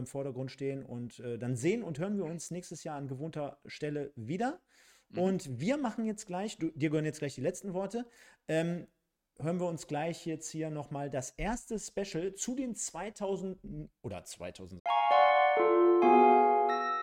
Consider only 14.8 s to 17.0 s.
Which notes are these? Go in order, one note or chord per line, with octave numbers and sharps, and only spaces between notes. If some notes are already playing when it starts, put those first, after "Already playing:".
F5 G#5 A#5 C#6
D5 F#5 C6
F4 A4
B3 F#4 G#4 F5 G#5
E6 A#6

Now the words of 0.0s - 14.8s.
im Vordergrund stehen. Und äh, dann sehen und hören wir uns nächstes Jahr an gewohnter Stelle wieder. Mhm. Und wir machen jetzt gleich, du, dir gehören jetzt gleich die letzten Worte. Ähm, hören wir uns gleich jetzt hier nochmal das erste Special zu den 2000 oder 2000